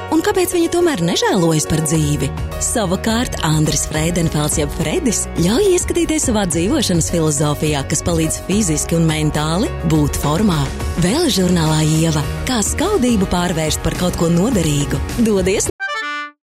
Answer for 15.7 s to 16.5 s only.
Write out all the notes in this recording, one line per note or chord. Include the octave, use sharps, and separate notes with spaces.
G5
D5
A4
D4